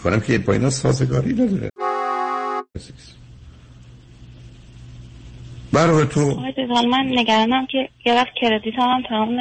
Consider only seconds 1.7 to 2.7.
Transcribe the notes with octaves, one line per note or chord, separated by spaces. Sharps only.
C4 F#4 G#4